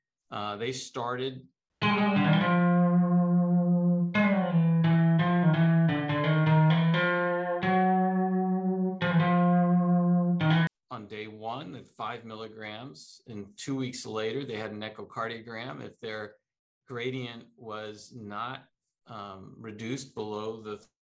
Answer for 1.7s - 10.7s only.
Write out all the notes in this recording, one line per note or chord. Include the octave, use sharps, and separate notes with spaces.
G#3
G3
G#3
G3
D3
D#3
E3
F3
G#3
G3
F#3
F3
E3
E3
F3
D#3
E3
D3
D3
D#3
D#3
E3
F3
F#3
F3
E3
F3
D#3
E3